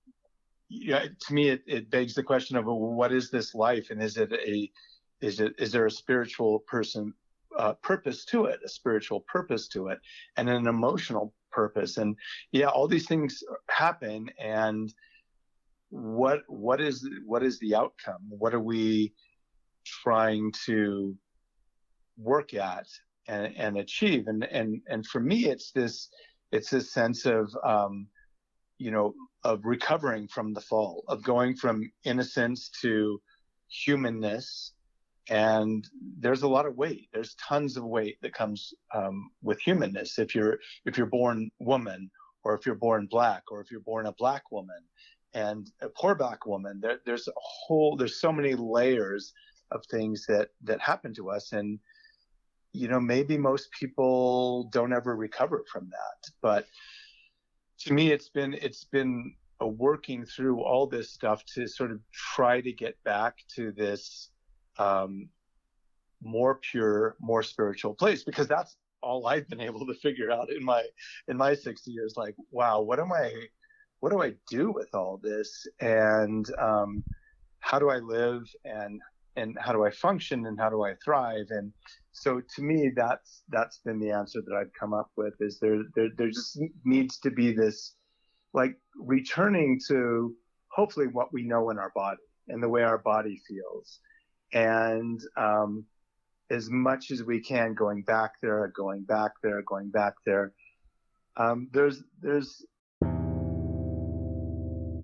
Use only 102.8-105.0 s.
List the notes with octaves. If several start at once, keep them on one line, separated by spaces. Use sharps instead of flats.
E2 G#2 C3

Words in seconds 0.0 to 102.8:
Yeah, to me, it, it begs the question of well, what is this life, and is it a is it is there a spiritual person uh, purpose to it, a spiritual purpose to it, and an emotional purpose. And yeah, all these things happen. And what what is what is the outcome? What are we trying to work at and, and achieve? And and and for me, it's this it's this sense of um, you know of recovering from the fall, of going from innocence to humanness and there's a lot of weight. There's tons of weight that comes um, with humanness. If you're if you're born woman, or if you're born black, or if you're born a black woman, and a poor black woman, there, there's a whole there's so many layers of things that that happen to us, and you know maybe most people don't ever recover from that. But to me, it's been it's been a working through all this stuff to sort of try to get back to this um, more pure, more spiritual place because that's all I've been able to figure out in my in my 60 years. Like, wow, what am I? What do I do with all this? And um, how do I live? And and how do I function? And how do I thrive? And so to me, that's that's been the answer that I've come up with. Is there there there just needs to be this like returning to hopefully what we know in our body and the way our body feels and um, as much as we can, going back there, going back there, going back there. Um, there's there's